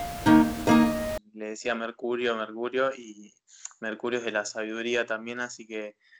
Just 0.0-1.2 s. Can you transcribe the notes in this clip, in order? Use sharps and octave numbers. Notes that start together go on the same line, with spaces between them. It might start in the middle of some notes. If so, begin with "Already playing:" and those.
Already playing: F5
D#3 A#3 D#4
D#3 A#3 D#4 D#5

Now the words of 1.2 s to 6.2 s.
Le decía Mercurio, Mercurio y Mercurio es de la sabiduría también, así que